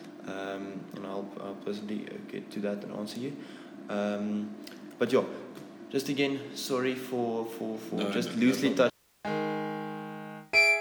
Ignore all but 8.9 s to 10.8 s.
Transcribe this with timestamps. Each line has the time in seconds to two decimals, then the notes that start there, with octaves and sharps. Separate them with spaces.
9.25 D#3 G#3
10.53 G#4 E5 D7 D#7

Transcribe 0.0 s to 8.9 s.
Um, and I'll, I'll personally uh, get to that and answer you. Um, but yeah, just again, sorry for for, for No, just no, no loosely problem.